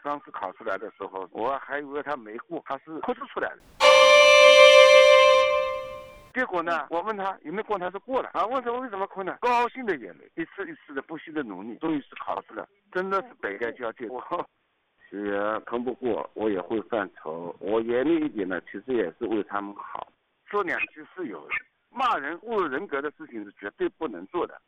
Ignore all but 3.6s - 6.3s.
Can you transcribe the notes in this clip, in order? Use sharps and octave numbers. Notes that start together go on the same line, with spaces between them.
C5 D5